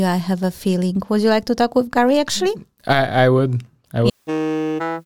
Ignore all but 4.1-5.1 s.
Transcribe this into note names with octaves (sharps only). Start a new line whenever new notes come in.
D#3
E3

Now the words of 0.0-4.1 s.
I have a feeling. Would you like to talk with Gary actually? I, I would. I would.